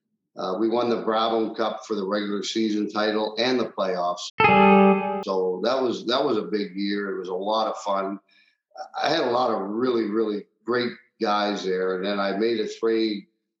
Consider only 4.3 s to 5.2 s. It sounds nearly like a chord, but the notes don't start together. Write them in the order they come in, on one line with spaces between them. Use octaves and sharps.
A4 G#4 G3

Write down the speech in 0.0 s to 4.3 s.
uh, we won the Brabham Cup for the regular season title and the playoffs.